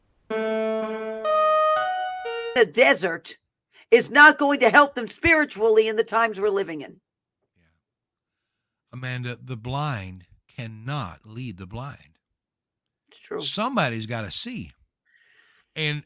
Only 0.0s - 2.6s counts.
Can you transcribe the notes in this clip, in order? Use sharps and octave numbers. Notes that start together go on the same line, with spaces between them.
A3
A3
D#5
F#5
A#4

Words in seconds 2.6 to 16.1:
a desert is not going to help them spiritually in the times we're living in. Amanda, the blind cannot lead the blind. It's true. somebody's got to see. And